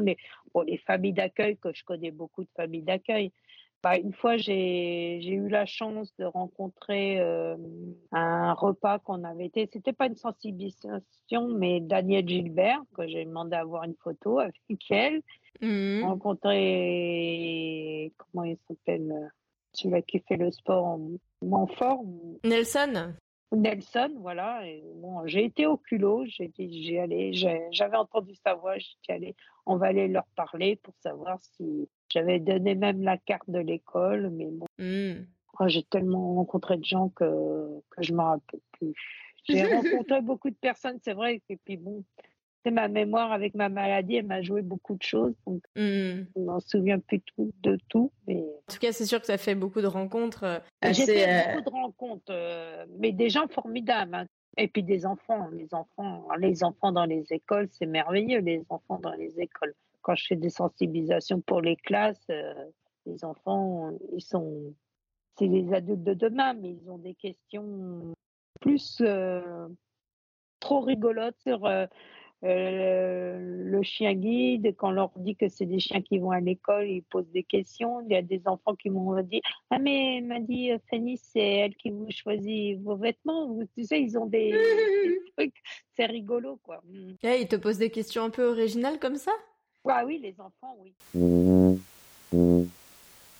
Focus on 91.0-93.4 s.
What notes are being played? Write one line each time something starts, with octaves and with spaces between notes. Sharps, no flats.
F2
F#2
F2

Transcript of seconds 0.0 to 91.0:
les, bon, les familles d'accueil, que je connais beaucoup de familles d'accueil. Bah, une fois, j'ai eu la chance de rencontrer euh, un repas qu'on avait été. C'était pas une sensibilisation, mais Daniel Gilbert, que j'ai demandé à avoir une photo avec elle. Mmh. Rencontrer, comment il s'appelle, celui qui fait le sport en Montfort. Nelson. Nelson, voilà. Et bon, j'ai été au culot, j'ai dit, j'ai allé, j'avais entendu sa voix, j'ai allé, on va aller leur parler pour savoir si j'avais donné même la carte de l'école, mais bon. Hmm. J'ai tellement rencontré de gens que, que je me rappelle plus. J'ai rencontré beaucoup de personnes, c'est vrai, et puis bon, c'est ma mémoire avec ma maladie, elle m'a joué beaucoup de choses, donc mm. je m'en souviens plus tout, de tout. Mais... En tout cas, c'est sûr que ça fait beaucoup de rencontres. Euh, J'ai fait euh, beaucoup de rencontres, euh, mais des gens formidables. Hein. Et puis des enfants, les enfants, les enfants dans les écoles, c'est merveilleux, les enfants dans les écoles. Quand je fais des sensibilisations pour les classes, les enfants, ils sont, c'est les adultes de demain, mais ils ont des questions plus trop rigolotes sur euh, le chien guide, quand on leur dit que c'est des chiens qui vont à l'école, ils posent des questions. Il y a des enfants qui m'ont dit Ah, mais m'a dit euh, Fanny, c'est elle qui vous choisit vos vêtements. Tu sais, ils ont des, trucs. C'est rigolo, quoi. Mm. Et ils te posent des questions un peu originales comme ça? Ah oui, les enfants, oui.